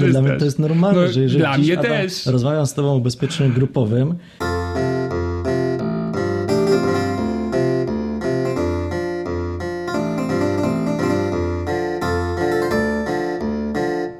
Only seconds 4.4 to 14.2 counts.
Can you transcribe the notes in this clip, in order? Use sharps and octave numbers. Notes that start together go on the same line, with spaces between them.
F2 F4 A4
C3 F3
F2
C3 F3
A1
G2 F3
A1 D4 G4
G4
C4 F4
G2 F3
C4 F4
D2
C3 F3
D2
C3 F3
C4
F2 D4
F3
F2
F3
F4
A1 D4
C4
G2 F3
D4
D4
A1 C4
D4
G2 F3 C4
D4
F2
D3 F3
F2 F4 A4
D3 F3
A4
C5
D2 A4 D5
D3 F3
D2
D3 F3